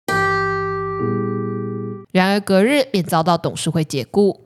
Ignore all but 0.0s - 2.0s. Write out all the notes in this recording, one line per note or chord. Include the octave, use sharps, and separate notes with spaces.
G1 G2 E3 G4
A#2 G3 B3 E4 G#4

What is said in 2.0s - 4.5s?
然而隔日便遭到董事会解雇。